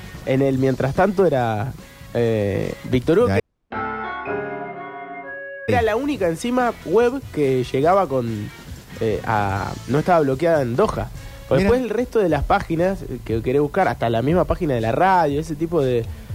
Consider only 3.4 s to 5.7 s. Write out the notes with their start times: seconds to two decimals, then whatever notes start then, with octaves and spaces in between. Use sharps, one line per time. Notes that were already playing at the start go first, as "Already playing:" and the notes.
3.72 C2 A3 G5
4.04 F#4 F5 A6
4.25 A#1 C#3 G#3 G4 D#7
4.74 F#4
5.22 C#5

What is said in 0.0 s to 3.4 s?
En el mientras tanto era eh, Víctor Hugo, que ahí.